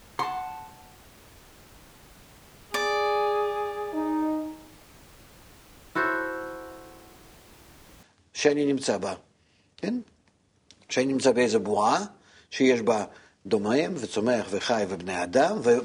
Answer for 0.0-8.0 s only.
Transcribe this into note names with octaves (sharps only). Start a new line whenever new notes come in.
F#5 A5 C6
G#4 D5
D#4
E4 F#4 A4 C5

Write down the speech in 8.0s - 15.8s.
שאני נמצא בה. כן? שאני נמצא באיזו בועה שיש בה דומם וצומח וחי ובני אדם